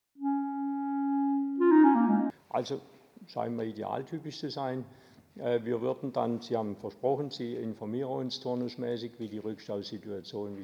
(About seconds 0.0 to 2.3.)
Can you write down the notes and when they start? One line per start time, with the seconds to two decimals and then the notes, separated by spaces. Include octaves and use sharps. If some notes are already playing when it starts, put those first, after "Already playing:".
0.18 C#4
1.60 F4
1.71 D#4
1.84 C#4
1.95 A#3
2.08 G#3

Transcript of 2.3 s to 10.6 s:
Also scheint mir idealtypisch zu sein. Äh, wir würden dann, Sie haben versprochen, Sie informieren uns turnusmäßig, wie die Rückstausituation, wie